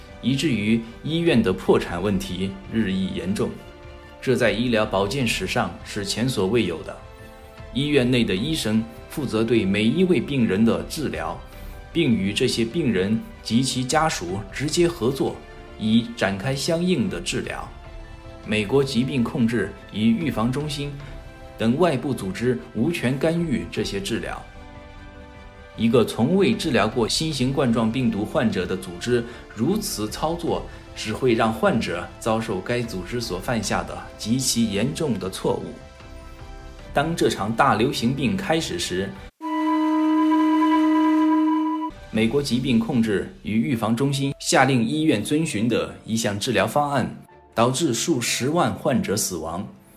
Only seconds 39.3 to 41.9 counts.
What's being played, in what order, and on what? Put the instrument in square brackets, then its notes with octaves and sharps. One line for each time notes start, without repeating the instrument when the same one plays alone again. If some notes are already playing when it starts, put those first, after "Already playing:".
[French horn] D#4 [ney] B5